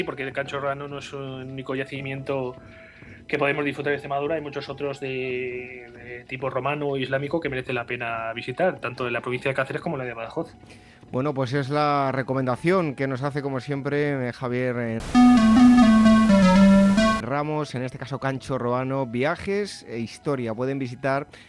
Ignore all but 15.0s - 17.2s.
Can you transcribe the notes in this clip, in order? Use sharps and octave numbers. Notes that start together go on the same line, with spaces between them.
B3
A3
C4
B3
B3
A3
A3
G3
F#3
G3
A3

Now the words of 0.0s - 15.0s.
porque el Cancho Rano no es un único yacimiento que podemos disfrutar de Extremadura, hay muchos otros de, tipo romano o islámico que merece la pena visitar, tanto en la provincia de Cáceres como en la de Badajoz. Bueno, pues es la recomendación que nos hace, como siempre, eh, Javier eh,